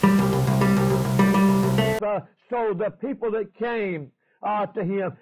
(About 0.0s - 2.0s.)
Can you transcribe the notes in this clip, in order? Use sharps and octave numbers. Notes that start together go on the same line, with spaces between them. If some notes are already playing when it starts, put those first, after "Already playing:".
G3
C2
C2
C2
G3
C2
C2
C2
G3
G3
C2
C2
A3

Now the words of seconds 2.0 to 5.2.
Uh, so the people that came, uh, to him.